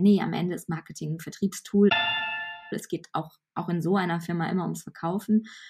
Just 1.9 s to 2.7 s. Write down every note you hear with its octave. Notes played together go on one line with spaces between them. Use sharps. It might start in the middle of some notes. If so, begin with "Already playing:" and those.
F5 A5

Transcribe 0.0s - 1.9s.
nee, am Ende ist Marketing ein Vertriebstool.